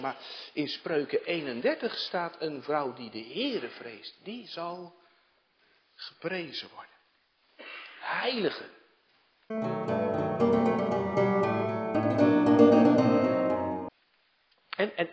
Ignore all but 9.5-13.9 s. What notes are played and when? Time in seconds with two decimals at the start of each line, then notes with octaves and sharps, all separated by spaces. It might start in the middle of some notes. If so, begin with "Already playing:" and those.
Already playing: A3
9.62 D#3 F#3
9.88 G2 A3
10.14 D#3 F#3
10.40 F#2 G3 A#3
10.53 A3 C4
10.65 F#3 A3
10.79 G3
10.91 F#2 G3
11.17 F#3 G3
11.43 A2 A3
11.69 F#3
11.94 A2 D#4
12.03 D4
12.10 C4
12.18 F#3 A#3 D4
12.46 A2 A#3 D4
12.59 A#3 D4
12.72 F#3 C4 D#4
12.85 A#3 D4
12.98 A2 C4 D#4
13.24 F#3
13.50 F#2